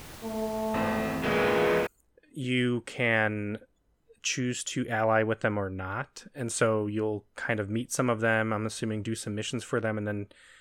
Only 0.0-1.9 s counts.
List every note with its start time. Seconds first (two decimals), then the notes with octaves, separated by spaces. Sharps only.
0.24 A3
0.74 G#1 E2 C4
1.24 E2 A#2 G#3 B3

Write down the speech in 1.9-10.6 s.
you can choose to ally with them or not. And so you'll kind of meet some of them. I'm assuming do some missions for them and then